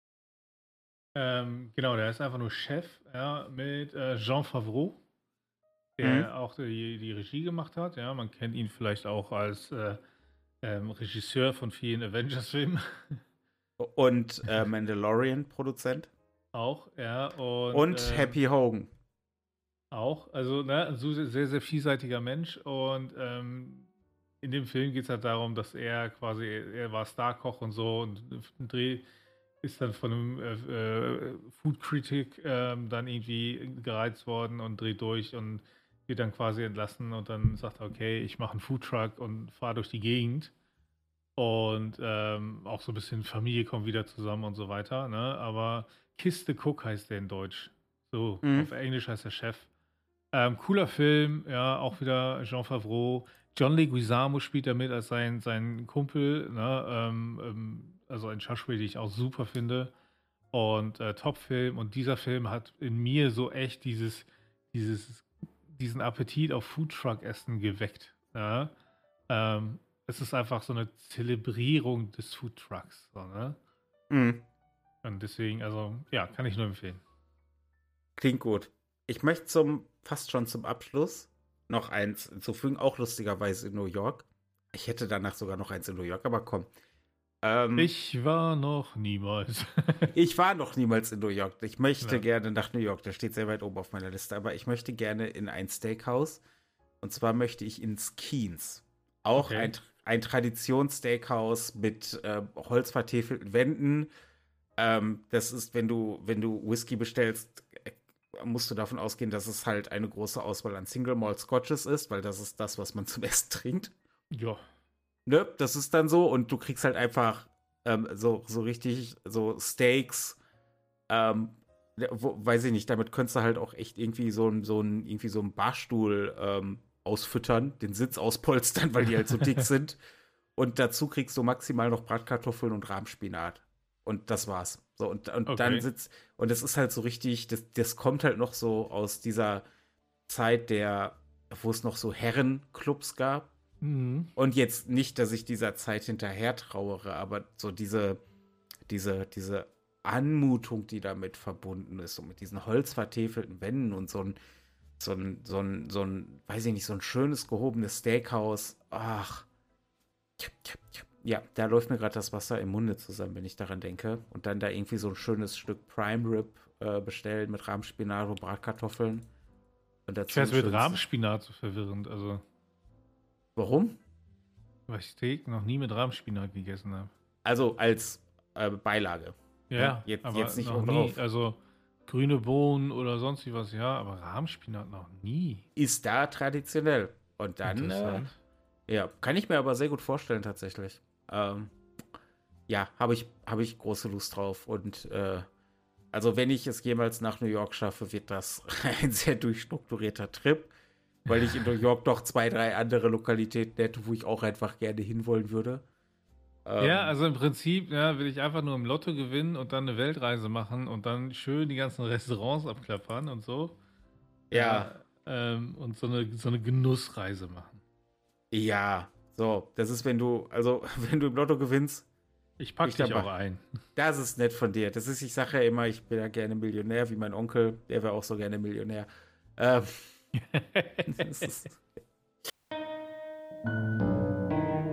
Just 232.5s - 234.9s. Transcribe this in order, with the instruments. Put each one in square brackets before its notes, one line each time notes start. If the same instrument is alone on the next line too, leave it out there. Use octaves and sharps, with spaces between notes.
[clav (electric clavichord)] D#4
[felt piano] A2 F#6
[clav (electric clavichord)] B1 [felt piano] G2
[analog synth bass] D#3 [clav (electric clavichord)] E4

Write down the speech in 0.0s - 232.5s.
Ähm, genau, der ist einfach nur Chef, ja, mit äh, Jean Favreau, der Mhm. auch die, die Regie gemacht hat. Ja, man kennt ihn vielleicht auch als äh, ähm, Regisseur von vielen Avengers-Filmen. Und äh, Mandalorian-Produzent. auch, ja. Und, Und ähm, Happy Hogan. Auch, also ne, so sehr, sehr, vielseitiger Mensch und ähm, in dem Film geht es halt darum, dass er quasi, er war Starkoch und so und ein Dreh ist dann von einem äh, äh, Food Critic ähm, dann irgendwie gereizt worden und dreht durch und wird dann quasi entlassen und dann sagt er, okay, ich mache einen Food Truck und fahre durch die Gegend und ähm, auch so ein bisschen Familie kommt wieder zusammen und so weiter, ne? aber Kiste Cook heißt der in Deutsch. So, Mhm. auf Englisch heißt der Chef. Ähm, cooler Film, ja, auch wieder Jean Favreau. John Leguizamo spielt da mit als sein, sein Kumpel, ne, ähm, ähm, also ein Schauspieler, den ich auch super finde. Und äh, Top-Film. Und dieser Film hat in mir so echt dieses, dieses, diesen Appetit auf Foodtruck-Essen geweckt. Ja? Ähm, es ist einfach so eine Zelebrierung des Foodtrucks. So, ne? Mhm. Und deswegen, also, ja, kann ich nur empfehlen. Klingt gut. Ich möchte zum, fast schon zum Abschluss noch eins hinzufügen, auch lustigerweise in New York. Ich hätte danach sogar noch eins in New York, aber komm. Ähm, Ich war noch niemals. Ich war noch niemals in New York. Ich möchte Ja. gerne nach New York. Das steht sehr weit oben auf meiner Liste. Aber ich möchte gerne in ein Steakhouse. Und zwar möchte ich ins Keens. Auch Okay. ein, ein Traditionssteakhouse mit äh, holzvertäfelten Wänden. Ähm, das ist, wenn du, wenn du Whisky bestellst, musst du davon ausgehen, dass es halt eine große Auswahl an Single Malt Scotches ist, weil das ist das, was man zum Essen trinkt. ja. Ne, das ist dann so und du kriegst halt einfach ähm, so, so richtig so Steaks, ähm, wo, weiß ich nicht, damit könntest du halt auch echt irgendwie so ein, so ein, irgendwie so ein Barstuhl ähm, ausfüttern, den Sitz auspolstern, weil die halt so dick sind. Und dazu kriegst du maximal noch Bratkartoffeln und Rahmspinat. Und das war's. So, und, und Okay. dann sitzt, und das ist halt so richtig, das, das kommt halt noch so aus dieser Zeit der, wo es noch so Herrenclubs gab. Mhm. Und jetzt nicht, dass ich dieser Zeit hinterher trauere, aber so diese, diese, diese Anmutung, die damit verbunden ist, so mit diesen holzvertäfelten Wänden und so ein, so ein, so ein, so ein, weiß ich nicht, so ein schönes gehobenes Steakhouse. Ach. Ja, da läuft mir gerade das Wasser im Munde zusammen, wenn ich daran denke. Und dann da irgendwie so ein schönes Stück Prime Rib äh, bestellen mit Rahmspinat und Bratkartoffeln. Und dazu Ich weiß, mit Rahmspinat so verwirrend. Also, Warum? weil ich Steak noch nie mit Rahmspinat gegessen habe. Also als äh, Beilage. Ja, Ja, jetzt- aber jetzt nicht noch nie. Also, grüne Bohnen oder sonst wie was, ja, aber Rahmspinat noch nie. Ist da traditionell. Und dann, äh. Ja, kann ich mir aber sehr gut vorstellen, tatsächlich. Ähm, ja, habe ich, hab ich große Lust drauf. Und äh, also, wenn ich es jemals nach New York schaffe, wird das ein sehr durchstrukturierter Trip, weil ich in New York doch zwei, drei andere Lokalitäten hätte, wo ich auch einfach gerne hinwollen würde. Ähm, ja, also im Prinzip ja, will ich einfach nur im Lotto gewinnen und dann eine Weltreise machen und dann schön die ganzen Restaurants abklappern und so. Ja. ja ähm, und so eine, so eine Genussreise machen. Ja, so, das ist, wenn du, also wenn du im Lotto gewinnst. Ich pack ich dich auch ein. Das ist nett von dir. Das ist, ich sage ja immer, ich bin ja gerne Millionär, wie mein Onkel, der wäre auch so gerne Millionär. Ähm, ist,